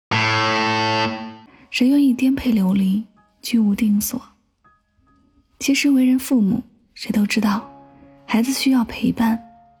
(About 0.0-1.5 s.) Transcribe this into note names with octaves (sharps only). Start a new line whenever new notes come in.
A2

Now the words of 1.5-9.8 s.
谁愿意颠沛流离、居无定所？其实为人父母，谁都知道，孩子需要陪伴，